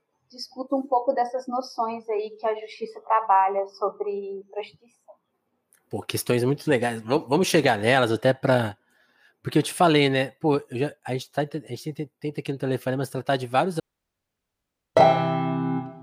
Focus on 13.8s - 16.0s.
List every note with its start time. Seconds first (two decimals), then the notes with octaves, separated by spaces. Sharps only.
14.97 C3 E3 E5 G5